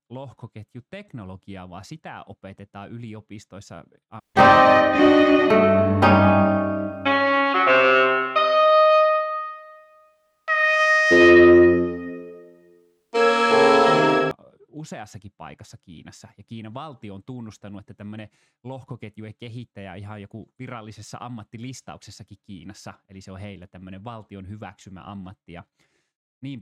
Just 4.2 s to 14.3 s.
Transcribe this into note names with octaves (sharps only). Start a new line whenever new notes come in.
C4 D#4 G4 D5 D#5
D4 F#4 D#5
G2 A3
G3 C#4 D#4
C#4
F#3
C3
D#5
D#5
F2
A#3 C#4 A4 A#4 E6 G#6
A2 C#3
C3 D#3